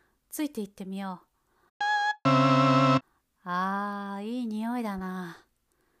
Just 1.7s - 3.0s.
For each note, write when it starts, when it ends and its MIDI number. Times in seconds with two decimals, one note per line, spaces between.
1.81 2.11 80
2.25 2.97 49
2.25 2.97 60
2.25 2.97 76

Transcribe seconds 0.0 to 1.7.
ついていってみよう。